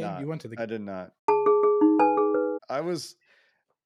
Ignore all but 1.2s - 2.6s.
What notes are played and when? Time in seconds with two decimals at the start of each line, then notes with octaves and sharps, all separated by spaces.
1.28 G#4 A5
1.46 G#4
1.63 G#4
1.81 D#4
1.99 B4 G#5
2.17 G#4
2.34 B4